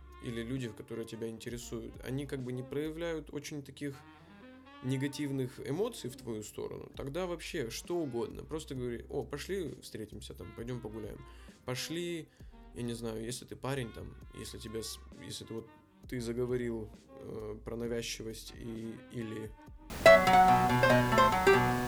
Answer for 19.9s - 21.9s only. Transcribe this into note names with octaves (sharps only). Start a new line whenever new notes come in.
F#3 E5
F#3
F#5
B2
B2
C5
B2 D#5
A3
C5
F#3
G4
B2